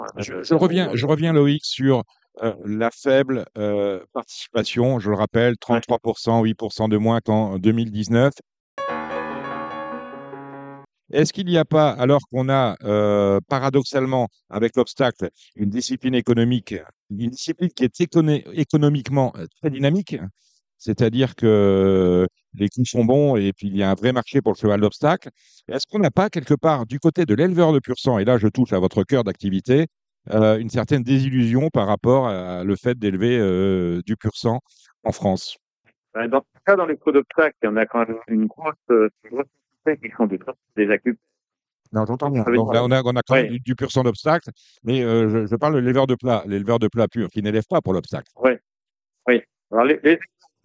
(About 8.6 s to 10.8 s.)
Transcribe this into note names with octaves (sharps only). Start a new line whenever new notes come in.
C#5
D#2 B4
D#2 C#5
B4
C#3
C#5
D#2
D#2 C#5
B3
C#3
C#3
C#3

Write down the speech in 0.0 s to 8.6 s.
Hein. Je, je, reviens, je reviens Loïc sur euh, la faible euh, participation. Je le rappelle, 33%, 8% de moins qu'en 2019.